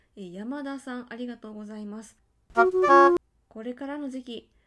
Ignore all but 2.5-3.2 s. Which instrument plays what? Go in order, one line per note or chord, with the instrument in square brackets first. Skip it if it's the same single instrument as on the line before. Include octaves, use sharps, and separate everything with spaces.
[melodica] A#3 A#4 [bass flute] F#4
[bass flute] F#4
[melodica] D5
[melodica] C#4 C#5 [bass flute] F4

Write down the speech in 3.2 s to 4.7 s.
これからの時期、